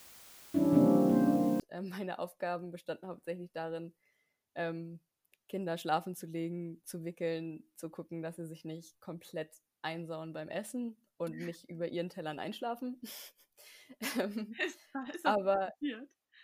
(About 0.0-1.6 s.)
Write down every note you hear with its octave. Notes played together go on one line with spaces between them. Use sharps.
E3 G3 C#4 D4 E4
C#3 F3 G3 A#3 C4 D4
A#3 C5
D4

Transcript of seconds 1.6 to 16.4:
Äh, meine Aufgaben bestanden hauptsächlich darin, ähm, Kinder schlafen zu legen, zu wickeln, zu gucken, dass sie sich nicht komplett einsauen beim Essen und nicht über ihren Tellern einschlafen. aber passiert?